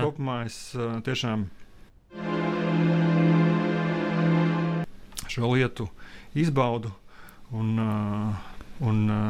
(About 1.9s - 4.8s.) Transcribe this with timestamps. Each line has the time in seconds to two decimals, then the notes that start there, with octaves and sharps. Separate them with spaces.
2.09 E3 G#3 D4 F4 C5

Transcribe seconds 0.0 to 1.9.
kopumā es tiešām